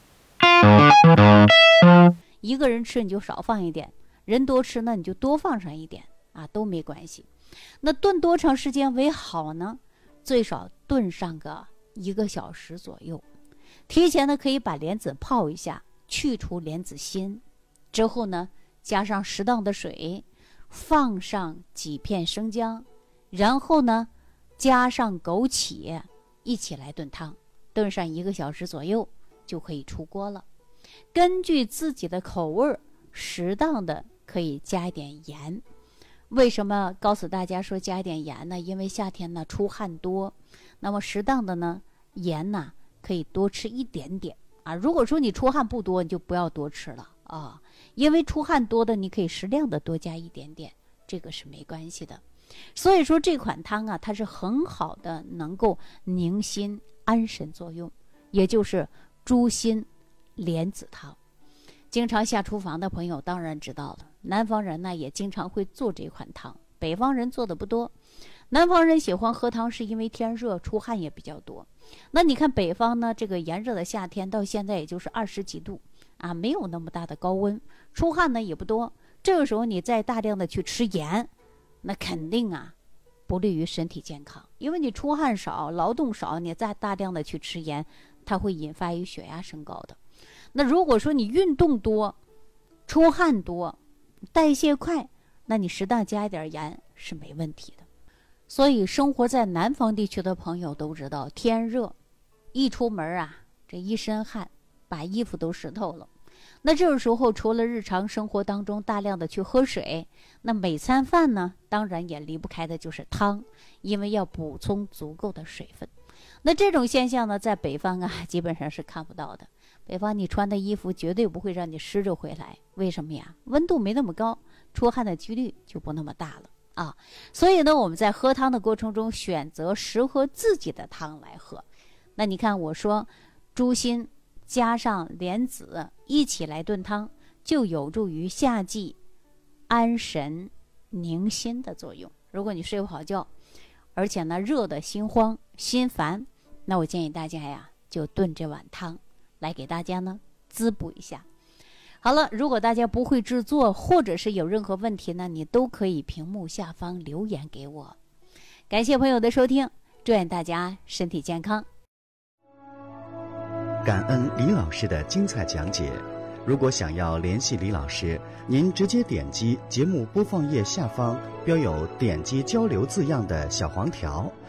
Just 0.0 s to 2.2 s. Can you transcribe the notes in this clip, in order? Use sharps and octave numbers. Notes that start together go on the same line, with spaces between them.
F4
G#2
D3
G#5
E3
G#2
E5
F3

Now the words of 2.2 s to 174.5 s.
一个人吃你就少放一点，人多吃那你就多放上一点啊，都没关系。那炖多长时间为好呢？最少炖上个一个小时左右。提前呢可以把莲子泡一下，去除莲子心，之后呢加上适当的水。放上几片生姜，然后呢，加上枸杞，一起来炖汤，炖上一个小时左右就可以出锅了。根据自己的口味儿，适当的可以加一点盐。为什么告诉大家说加一点盐呢？因为夏天呢出汗多，那么适当的呢盐呢可以多吃一点点啊。如果说你出汗不多，你就不要多吃了。啊，因为出汗多的，你可以适量的多加一点点，这个是没关系的。所以说这款汤啊，它是很好的，能够宁心安神作用，也就是猪心莲子汤。经常下厨房的朋友当然知道了，南方人呢也经常会做这款汤，北方人做的不多。南方人喜欢喝汤，是因为天热出汗也比较多。那你看北方呢，这个炎热的夏天到现在也就是二十几度。啊，没有那么大的高温，出汗呢也不多。这个时候你再大量的去吃盐，那肯定啊，不利于身体健康。因为你出汗少，劳动少，你再大量的去吃盐，它会引发于血压升高的。那如果说你运动多，出汗多，代谢快，那你适当加一点盐是没问题的。所以生活在南方地区的朋友都知道，天热，一出门啊，这一身汗。把衣服都湿透了，那这个时候除了日常生活当中大量的去喝水，那每餐饭呢，当然也离不开的就是汤，因为要补充足够的水分。那这种现象呢，在北方啊，基本上是看不到的。北方你穿的衣服绝对不会让你湿着回来，为什么呀？温度没那么高，出汗的几率就不那么大了啊。所以呢，我们在喝汤的过程中，选择适合自己的汤来喝。那你看，我说猪心。加上莲子一起来炖汤，就有助于夏季安神宁心的作用。如果你睡不好觉，而且呢热的心慌心烦，那我建议大家呀，就炖这碗汤来给大家呢滋补一下。好了，如果大家不会制作，或者是有任何问题呢，你都可以屏幕下方留言给我。感谢朋友的收听，祝愿大家身体健康。感恩李老师的精彩讲解。如果想要联系李老师，您直接点击节目播放页下方标有“点击交流”字样的小黄条，